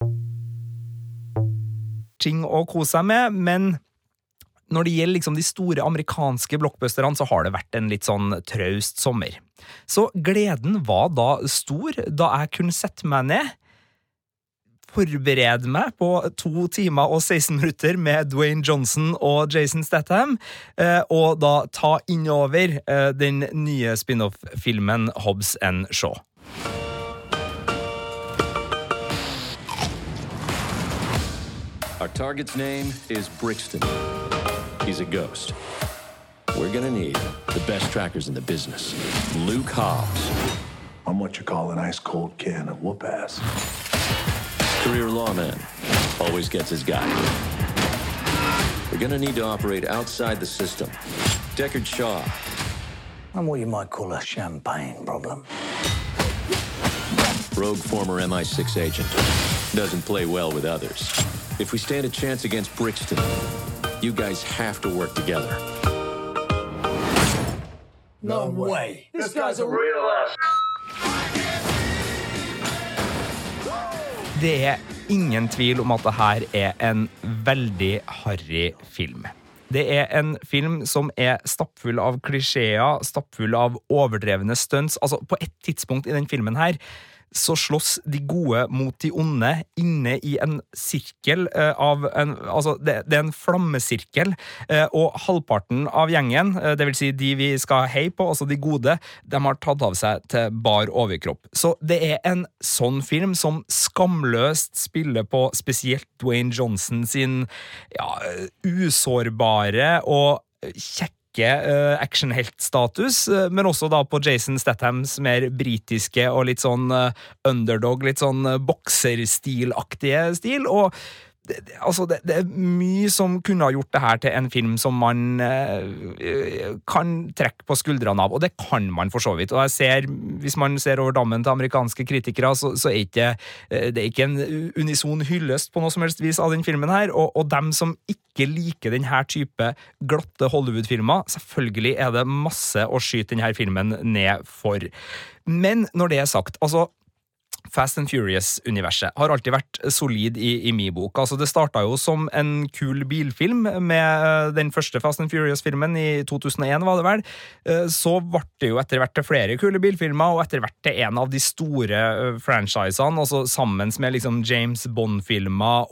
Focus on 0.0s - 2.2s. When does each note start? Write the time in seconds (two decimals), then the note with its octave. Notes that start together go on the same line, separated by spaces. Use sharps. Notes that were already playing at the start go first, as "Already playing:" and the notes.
0.01 A#2
1.36 A2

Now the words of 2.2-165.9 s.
ting å kose seg med, men når det gjelder liksom de store amerikanske blockbusterne, så har det vært en litt sånn traust sommer. Så gleden var da stor da jeg kunne sette meg ned, forberede meg på to timer og 16 minutter med Dwayne Johnson og Jason Statham, eh, og da ta innover eh, den nye spin-off-filmen Hobbs and Shaw. Our target's name is Brixton. He's a ghost. We're gonna need the best trackers in the business. Luke Hobbs. I'm what you call an ice cold can of whoop ass. Career lawman. Always gets his guy. We're gonna need to operate outside the system. Deckard Shaw. I'm what you might call a champagne problem. Rogue former MI6 agent. Doesn't play well with others. If we stand a chance against Brixton, you guys have to work together. No way. This guy's a real ass. Det er ingen tvil om at det her er en veldig harry film. Det er en film som er stappfull av klisjeer, stappfull av overdrevne stunts. Altså, på et tidspunkt i den filmen her så slåss de gode mot de onde inne i en sirkel eh, av en, Altså, det, det, er en flammesirkel, eh, og halvparten av gjengen, eh, det vil si de vi skal heie på, altså de gode, de har tatt av seg til bar overkropp. Så det er en sånn film som skamløst spiller på spesielt Dwayne Johnson sin ja, usårbare og kjekke uh, actionheltstatus, uh, men også da på Jason Stathams mer britiske og litt sånn uh, underdog, litt sånn bokserstilaktige stil. og det, altså det, det, er mye som kunne ha gjort det her til en film som man eh, kan trekke på skuldrene av, og det kan man for så vidt. Og jeg ser, Hvis man ser over dammen til amerikanske kritikere, så, så er ikke, det er ikke en unison hyllest på noe som helst vis av den filmen her, og, og dem som ikke liker denne type glatte Hollywood-filmer, selvfølgelig er det masse å skyte denne filmen ned for. Men når det er sagt, altså Fast and Furious-universet har alltid vært solid i, i min bok. Altså, det starta jo som en kul bilfilm med eh, den første Fast and Furious-filmen i 2001, var det vel. Eh, så ble det jo etter hvert til flere kule bilfilmer, og etter hvert til en av de store eh, franchisene. Altså sammen med liksom James Bond-filmer